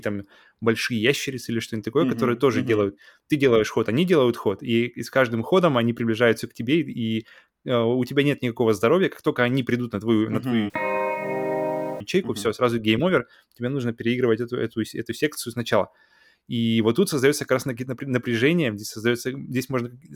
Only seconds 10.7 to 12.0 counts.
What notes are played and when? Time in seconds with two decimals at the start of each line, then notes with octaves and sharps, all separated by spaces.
10.75 G3 D#4 C5
11.15 C3 D#3 G3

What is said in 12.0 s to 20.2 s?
ячейку, mm-hmm. все, сразу game over, тебе нужно переигрывать эту, эту, эту секцию сначала. И вот тут создается как раз напряжение, здесь создается, здесь можно